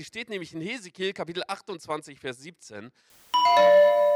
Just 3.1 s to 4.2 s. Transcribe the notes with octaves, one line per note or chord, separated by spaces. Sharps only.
B5
F5
D5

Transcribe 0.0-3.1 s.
Die steht nämlich in Hesekiel Kapitel 28, Vers 17.